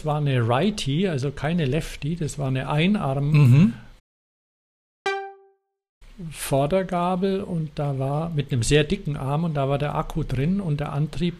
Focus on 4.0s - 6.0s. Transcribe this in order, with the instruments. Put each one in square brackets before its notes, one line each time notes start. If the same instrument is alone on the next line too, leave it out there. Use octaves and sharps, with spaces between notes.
[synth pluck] G4 G5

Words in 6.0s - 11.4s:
Vordergabel und da war mit einem sehr dicken Arm und da war der Akku drin und der Antrieb